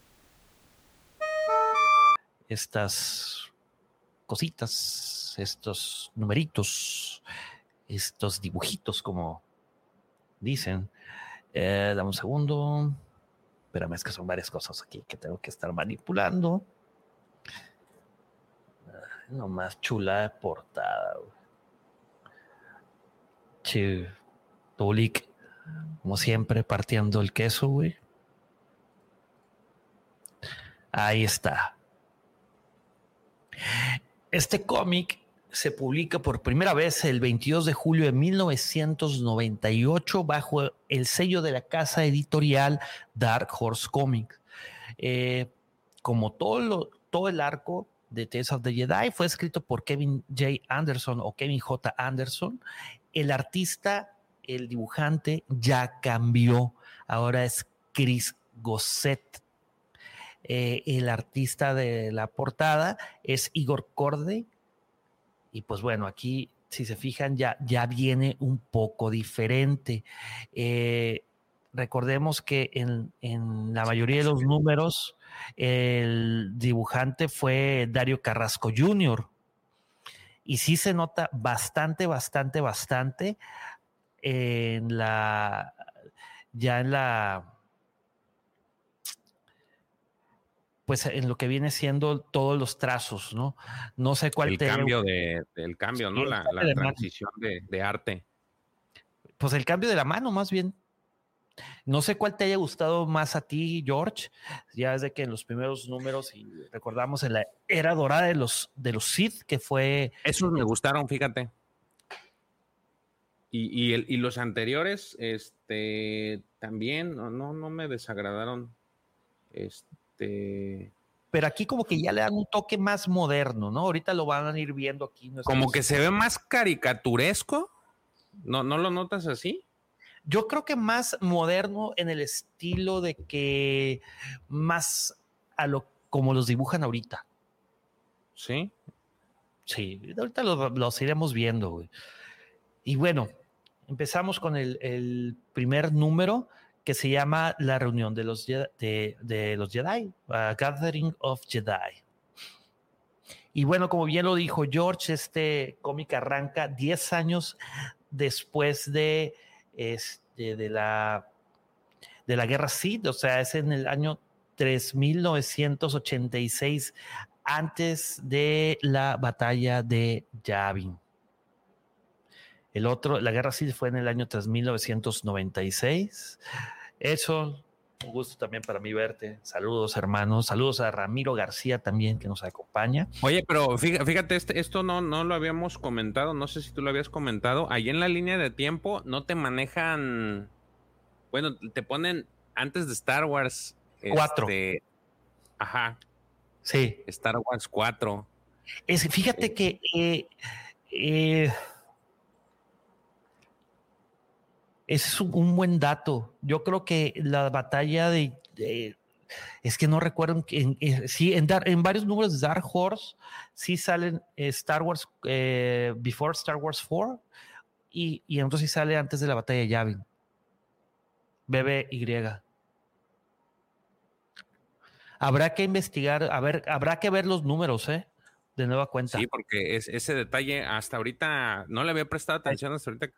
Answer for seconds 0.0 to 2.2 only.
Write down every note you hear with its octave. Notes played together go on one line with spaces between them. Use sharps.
D#5
A4
D6